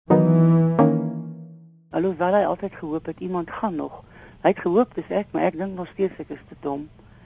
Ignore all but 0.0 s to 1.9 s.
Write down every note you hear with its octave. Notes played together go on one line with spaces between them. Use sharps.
D#3 E3 F#3 B3 D#4
D#3 A#3 C#4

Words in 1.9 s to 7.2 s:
Alhoewel hy altyd gehoop het iemand gaan nog Hy het gehoop dis ek, maar ek dink nog steeds ek is te dom.